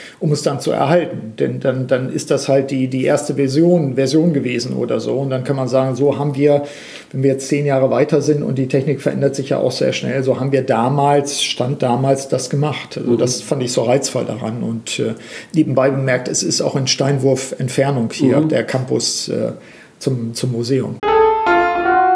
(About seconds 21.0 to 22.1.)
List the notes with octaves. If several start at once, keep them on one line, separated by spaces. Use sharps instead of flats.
G#4
A4
F4
F4
F#4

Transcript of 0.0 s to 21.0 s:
um es dann zu erhalten. Denn dann, dann ist das halt die, die erste Version, Version gewesen oder so. Und dann kann man sagen, so haben wir, wenn wir jetzt zehn Jahre weiter sind und die Technik verändert sich ja auch sehr schnell, so haben wir damals, stand damals das gemacht. Also mhm. das fand ich so reizvoll daran. Und äh, nebenbei bemerkt, es ist auch in Steinwurf Entfernung hier mhm. der Campus. Äh, zum, zum Museum.